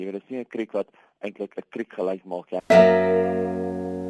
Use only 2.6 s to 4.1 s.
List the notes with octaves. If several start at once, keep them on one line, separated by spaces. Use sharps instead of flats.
F#2 F#3 A#3 E5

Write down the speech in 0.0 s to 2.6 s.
Jy weet dit is nie 'n kriek wat eintlik 'n kriek geluid maak nie.